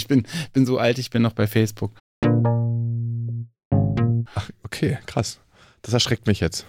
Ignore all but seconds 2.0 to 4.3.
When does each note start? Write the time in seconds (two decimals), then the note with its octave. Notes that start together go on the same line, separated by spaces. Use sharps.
2.23 A#2 D3 D4 B4
2.45 A#4 D5 G#5
3.72 G#1 C#3
3.97 A#2